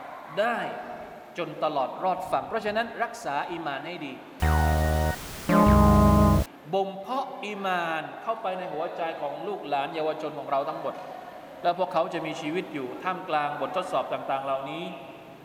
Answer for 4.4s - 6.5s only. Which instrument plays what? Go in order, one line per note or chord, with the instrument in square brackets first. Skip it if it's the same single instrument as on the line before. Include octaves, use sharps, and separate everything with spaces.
[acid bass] D#2 [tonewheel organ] F#5 A#5
[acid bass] F3 [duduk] G#3 [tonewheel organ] D4 C#5
[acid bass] C2 [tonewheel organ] F#2 D#3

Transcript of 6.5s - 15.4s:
บ่มเพาะอีมานเข้าไปในหัวใจของลูกหลานเยาวชนของเราทั้งหมดแล้วพวกเขาจะมีชีวิตอยู่ท่ามกลางบททดสอบต่าง ๆ เหล่านี้